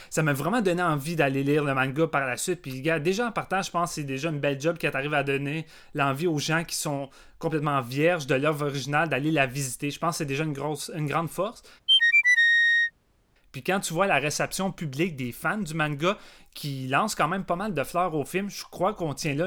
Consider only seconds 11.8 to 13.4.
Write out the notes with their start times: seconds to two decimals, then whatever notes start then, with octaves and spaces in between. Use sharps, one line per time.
11.89 G7
12.01 A#6
12.13 D7
12.24 B6
12.36 A#6